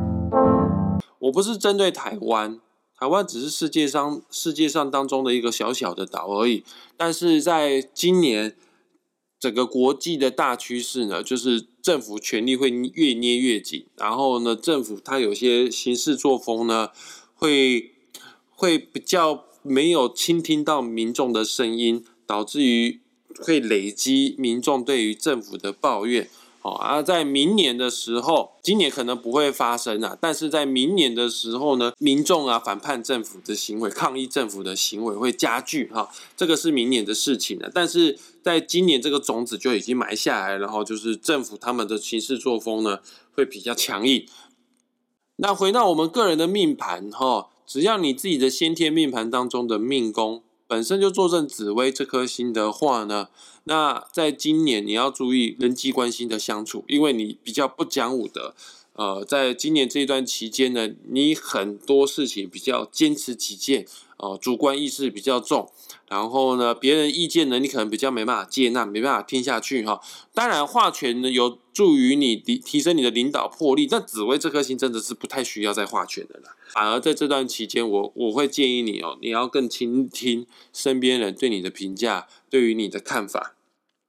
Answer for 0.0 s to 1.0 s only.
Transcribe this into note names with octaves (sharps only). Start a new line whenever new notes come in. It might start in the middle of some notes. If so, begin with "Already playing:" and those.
Already playing: F2 A2
A#2 A3 C4
F2 A2
E2 G2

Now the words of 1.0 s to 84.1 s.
我不是针对台湾，台湾只是世界上世界上当中的一个小小的岛而已，但是在今年。整个国际的大趋势呢，就是政府权力会越捏越紧，然后呢，政府它有些行事作风呢，会会比较没有倾听到民众的声音，导致于会累积民众对于政府的抱怨。哦，而在明年的时候，今年可能不会发生啊，但是在明年的时候呢，民众啊反叛政府的行为、抗议政府的行为会加剧哈，这个是明年的事情了。但是在今年这个种子就已经埋下来，然后就是政府他们的行事作风呢会比较强硬。那回到我们个人的命盘哈，只要你自己的先天命盘当中的命宫。本身就坐镇紫薇这颗星的话呢，那在今年你要注意人际关系的相处，因为你比较不讲武德。呃，在今年这一段期间呢，你很多事情比较坚持己见，哦，主观意识比较重。然后呢，别人意见呢，你可能比较没办法接纳，没办法听下去哈。当然，化权呢有助于你提提升你的领导魄力，但紫薇这颗星真的是不太需要再化权的了。反而在这段期间，我我会建议你哦，你要更倾听身边人对你的评价，对于你的看法。